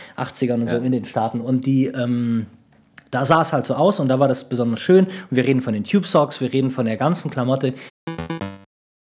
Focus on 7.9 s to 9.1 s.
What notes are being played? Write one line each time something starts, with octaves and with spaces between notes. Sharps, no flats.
E3
E2
E3
G2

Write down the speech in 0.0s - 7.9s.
80ern und so in den Staaten. Und die, ähm, da sah es halt so aus und da war das besonders schön. Und wir reden von den Tube Socks, wir reden von der ganzen Klamotte,